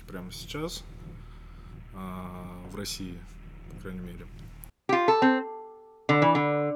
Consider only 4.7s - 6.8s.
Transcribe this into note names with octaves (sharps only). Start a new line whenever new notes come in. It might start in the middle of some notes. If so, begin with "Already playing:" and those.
G4
F4
A4
C4
D3
E3
D3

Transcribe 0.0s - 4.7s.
прямо сейчас, а, в России, по крайней мере.